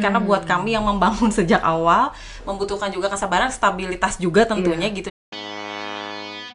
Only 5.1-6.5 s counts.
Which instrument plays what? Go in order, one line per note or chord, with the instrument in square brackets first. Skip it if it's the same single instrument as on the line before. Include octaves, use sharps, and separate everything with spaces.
[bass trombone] G#2 [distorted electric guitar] B3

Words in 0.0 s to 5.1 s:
Karena buat kami yang membangun sejak awal membutuhkan juga kesabaran stabilitas juga tentunya gitu.